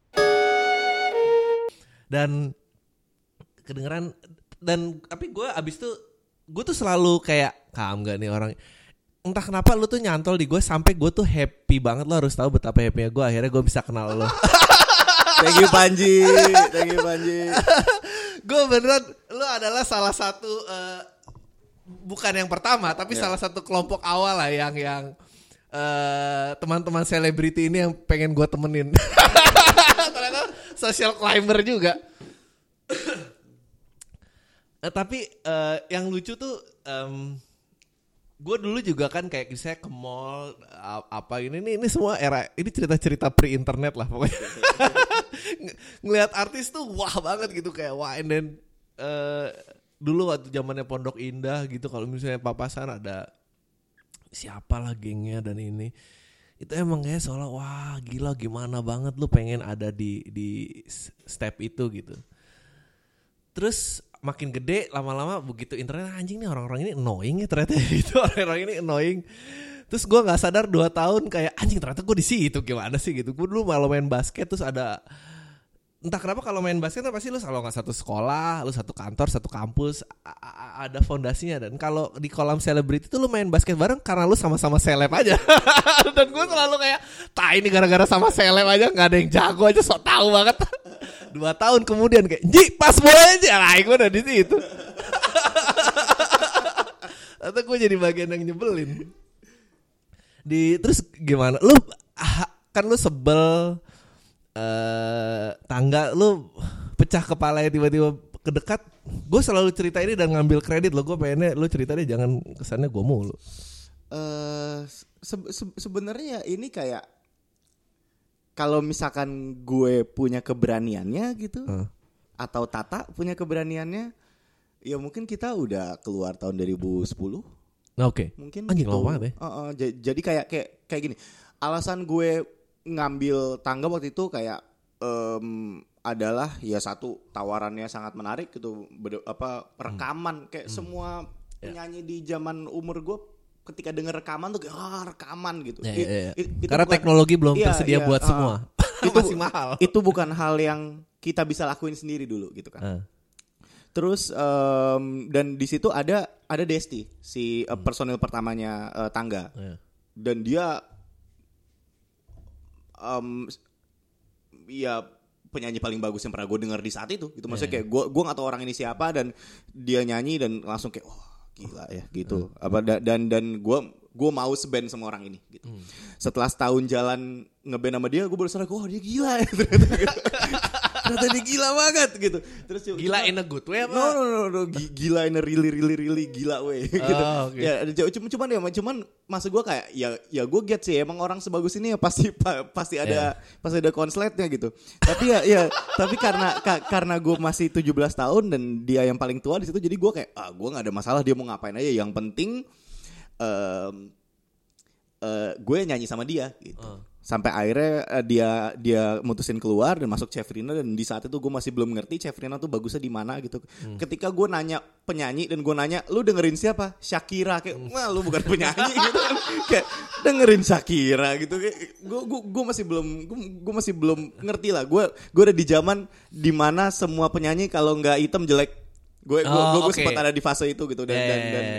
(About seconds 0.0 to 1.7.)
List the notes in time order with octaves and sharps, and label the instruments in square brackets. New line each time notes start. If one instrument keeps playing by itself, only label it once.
[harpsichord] D4 G#4 [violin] F#5
[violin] A#4